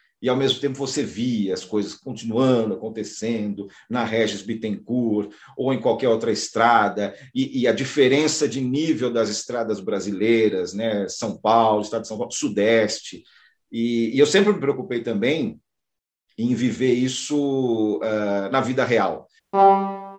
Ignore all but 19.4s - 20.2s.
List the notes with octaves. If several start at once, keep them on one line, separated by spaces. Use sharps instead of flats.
G3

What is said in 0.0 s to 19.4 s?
e ao mesmo tempo você via as coisas continuando acontecendo na Regis Bittencourt ou em qualquer outra estrada, e, e, a diferença de nível das estradas brasileiras, né? São Paulo, Estado de São Paulo, Sudeste. E, e eu sempre me preocupei também em viver isso uh, na vida real.